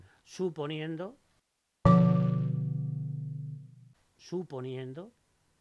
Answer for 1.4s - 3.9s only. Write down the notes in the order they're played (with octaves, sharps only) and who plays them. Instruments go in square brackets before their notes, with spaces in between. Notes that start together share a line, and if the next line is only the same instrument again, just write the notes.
[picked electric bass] B2 D3 [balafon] F3 D6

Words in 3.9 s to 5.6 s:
suponiendo